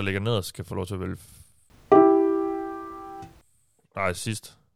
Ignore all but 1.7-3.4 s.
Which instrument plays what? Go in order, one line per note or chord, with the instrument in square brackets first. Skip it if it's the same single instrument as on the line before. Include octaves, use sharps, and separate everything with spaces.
[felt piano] E4 G4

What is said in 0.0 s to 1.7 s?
der ligger nederst, kan få lov til at vælge...